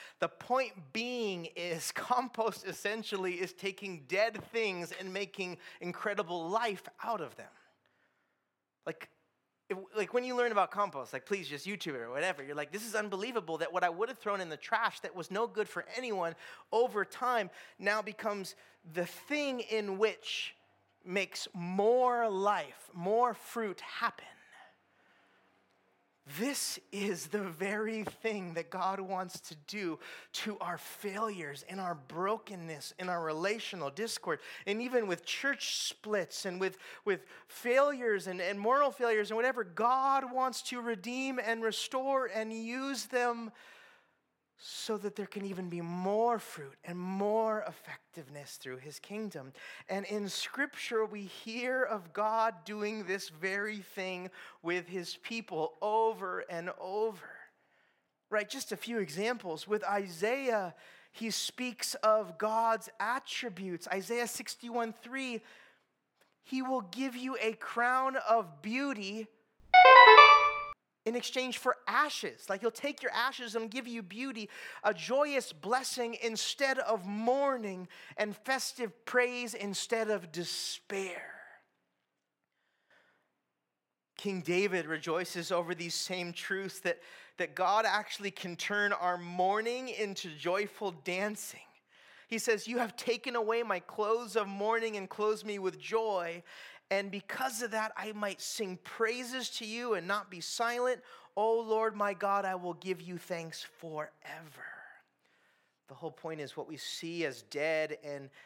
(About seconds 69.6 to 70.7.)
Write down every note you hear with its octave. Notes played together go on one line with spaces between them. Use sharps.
F#5
C5
B5
A4
D6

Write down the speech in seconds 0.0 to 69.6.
The point being is compost essentially is taking dead things and making incredible life out of them. Like, if, like when you learn about compost, like please just YouTube it or whatever, you're like, this is unbelievable that what I would have thrown in the trash that was no good for anyone over time now becomes the thing in which makes more life, more fruit happen. This is the very thing that God wants to do to our failures and our brokenness in our relational discord, and even with church splits and with, with failures and, and moral failures and whatever. God wants to redeem and restore and use them so that there can even be more fruit and more effectiveness through his kingdom. And in scripture, we hear of God doing this very thing with his people over and over. Right? Just a few examples. With Isaiah, he speaks of God's attributes. Isaiah 61 3, he will give you a crown of beauty